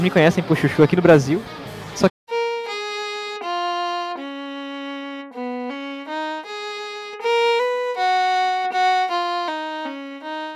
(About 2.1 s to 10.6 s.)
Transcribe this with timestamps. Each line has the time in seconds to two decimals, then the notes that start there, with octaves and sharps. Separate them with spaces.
2.30 A#4
2.68 G#4
3.43 F4
4.19 C#4
5.33 B3
5.70 C#4
6.08 D#4
6.45 G#4
7.21 A#4
7.59 B4
7.97 F#4
8.72 F#4
9.11 F4
9.48 D#4
9.85 C#4
10.23 D#4